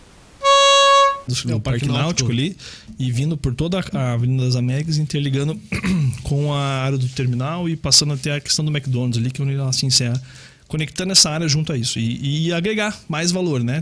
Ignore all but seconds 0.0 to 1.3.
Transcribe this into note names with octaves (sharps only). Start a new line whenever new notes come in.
C#5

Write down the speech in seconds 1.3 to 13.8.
Do, do É, Parque, Parque Náutico. Náutico. ali e vindo por toda a Avenida das Américas, interligando com a área do terminal e passando até a questão do McDonald's ali, que é onde ela se encerra. Conectando essa área junto a isso e, e agregar mais valor, né?